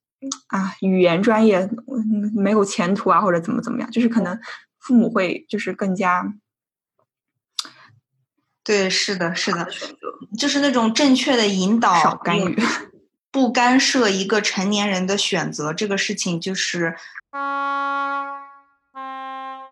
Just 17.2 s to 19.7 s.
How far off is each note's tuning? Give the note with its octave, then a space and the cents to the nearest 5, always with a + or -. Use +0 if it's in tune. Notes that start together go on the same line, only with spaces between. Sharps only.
C#4 +10
C4 +25